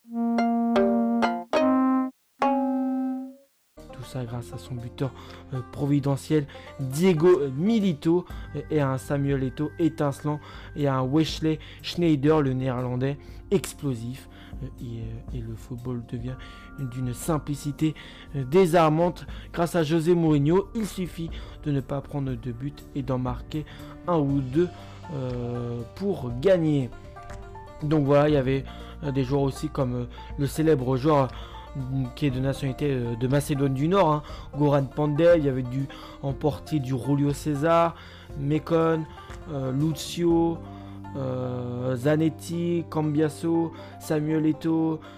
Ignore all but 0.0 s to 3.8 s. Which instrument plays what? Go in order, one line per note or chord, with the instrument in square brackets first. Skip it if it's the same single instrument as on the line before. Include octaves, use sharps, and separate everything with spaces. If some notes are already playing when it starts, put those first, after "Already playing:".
[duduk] A#3
[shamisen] F5
G3
F3 F5 B5
[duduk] C4 [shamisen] D#4 C#5 D#5
[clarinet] C4 [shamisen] C#4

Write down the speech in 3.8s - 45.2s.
ça grâce à son buteur euh, providentiel Diego Milito et à un Samuel Eto'o étincelant et à un Wesley Schneider, le néerlandais, explosif. Euh, euh, et, le football devient d'une simplicité désarmante grâce à José Mourinho. Il suffit de ne pas prendre de but et d'en marquer un ou deux pour gagner. Donc voilà, il y avait des joueurs aussi comme le célèbre joueur qui est de nationalité euh, de Macédoine du Nord. Hein. Goran Pandel, il y avait du emporté du Julio César, Mekon, euh, Lucio, euh, Zanetti, Cambiasso, Samuel Eto'o,